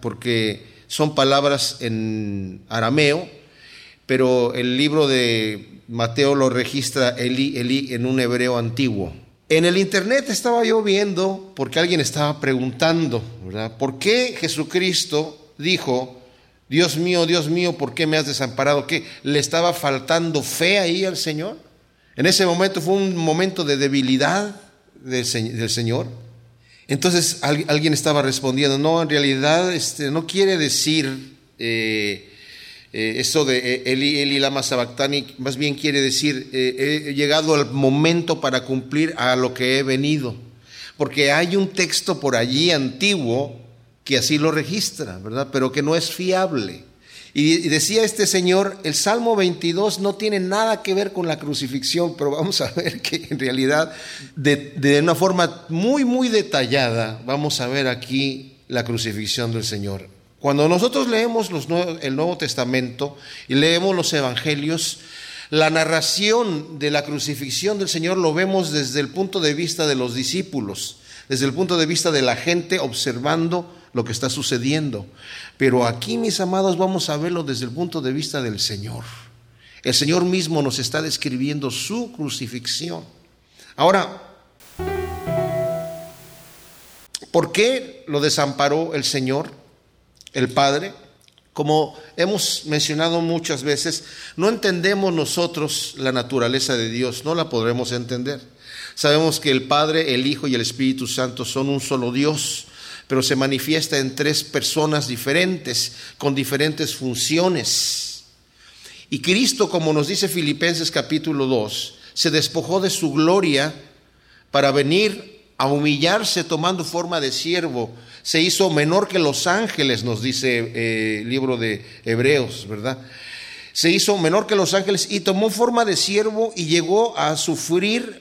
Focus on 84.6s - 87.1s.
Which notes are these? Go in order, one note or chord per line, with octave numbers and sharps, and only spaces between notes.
E2 F#4
G4
F#4
C3 E3 E4
F#4
E4